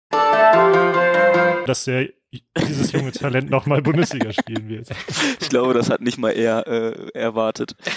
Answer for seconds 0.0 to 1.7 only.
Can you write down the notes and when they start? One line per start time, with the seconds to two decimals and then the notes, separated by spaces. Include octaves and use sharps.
0.13 D4 A4
0.33 A3
0.53 F3 G4
0.73 F3
0.93 F3 C5
1.14 G2
1.34 F3